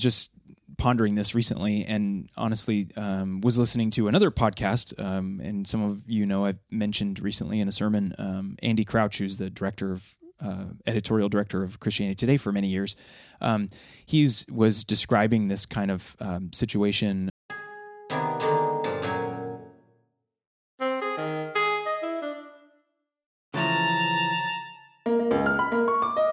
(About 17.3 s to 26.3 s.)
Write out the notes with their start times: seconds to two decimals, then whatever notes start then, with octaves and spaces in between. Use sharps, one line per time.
17.50 G#4
18.10 C3 D#3 B3 D4 E4
18.40 D3 D#3 G#3 A#3 B3
18.84 G2 A#2 F3 A5
19.02 F#2 A#2 F#3 G5 G#5
20.81 C4
21.02 G#4
21.17 D#3
21.55 G#4
21.86 D#5
22.03 E4
22.22 D4
23.54 C#3 E3 F3 A5 A#5
25.06 A#3
25.20 A#3
25.31 C#2
25.46 F6
25.59 B5
25.72 A#3
25.88 C#6
26.02 D6
26.17 D#5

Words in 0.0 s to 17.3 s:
just pondering this recently, and honestly, um, was listening to another podcast, um, and some of you know I've mentioned recently in a sermon um, Andy Crouch, who's the director of uh, editorial director of Christianity Today for many years. Um, he was, describing this kind of um, situation